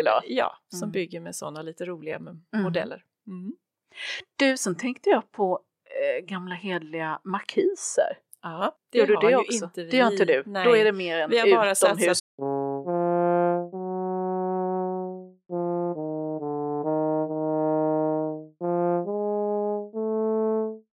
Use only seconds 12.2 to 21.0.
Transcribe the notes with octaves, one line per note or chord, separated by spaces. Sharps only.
C#3
F3
F#3
F3
D#3
D3
D#3
D#3
F3
G#3
A3